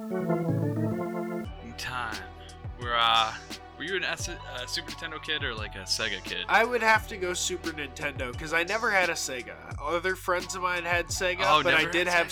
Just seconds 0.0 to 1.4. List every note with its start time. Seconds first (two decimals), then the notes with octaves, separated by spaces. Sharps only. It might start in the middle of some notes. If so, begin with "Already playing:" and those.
Already playing: A3
0.10 F#3 F#4
0.20 E3
0.29 F3 F4
0.48 A2 C#3 C#4
0.62 D3 D4
0.76 D#3 A3 D#4
0.91 F3 F4
1.05 A3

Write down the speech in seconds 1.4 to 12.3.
in time, we're uh, were you an S- uh, Super Nintendo kid or like a Sega kid? I would have to go Super Nintendo because I never had a Sega. Other friends of mine had Sega, Oh, but I did have Sega?